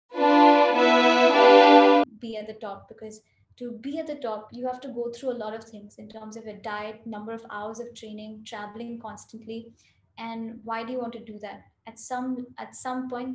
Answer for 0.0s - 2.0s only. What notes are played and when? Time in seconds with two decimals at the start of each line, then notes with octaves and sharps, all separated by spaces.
0.14 D4 F4 B4
0.72 B3 E4 B4 E5
1.31 D4 G4 B4 F5